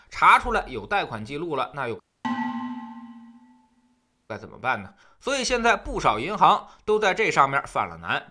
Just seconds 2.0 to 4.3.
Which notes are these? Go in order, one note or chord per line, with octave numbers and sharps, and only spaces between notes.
A#3 B3 A5 C6